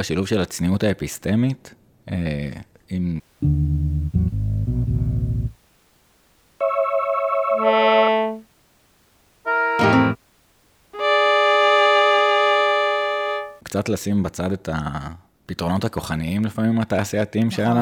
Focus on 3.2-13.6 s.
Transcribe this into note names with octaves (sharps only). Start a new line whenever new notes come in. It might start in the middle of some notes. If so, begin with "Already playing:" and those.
D#2 D3 D4
A1 E2 F#3
G#1
A#1 B2
A1 D2 B2
C#5 E5
A3
E4 A#4
F2 A2 E3 A#3 D#4 G4
C4
G#4 D5